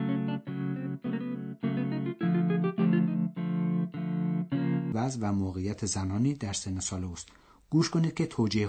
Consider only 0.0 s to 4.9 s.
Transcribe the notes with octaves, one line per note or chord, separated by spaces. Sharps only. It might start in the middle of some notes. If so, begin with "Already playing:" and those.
Already playing: C#3 F#3 A3
C#4
D4
C#3 F#3 A3 C#4
C4
C#3 F#3 A3 B3
A#3
B3
C#3 F#3 A3 A#3
B3
D#4
F4
D3 F3 A3 E4
F4
G#4
G4
D3 F3 A3 G4
F4
D#4
D3 F3 A3
D3 F3 A3
C#3 F3 A#3 C#4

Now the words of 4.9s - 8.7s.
وضع و موقعیت زنانی در سن سال اوست. گوش کنید که توجیه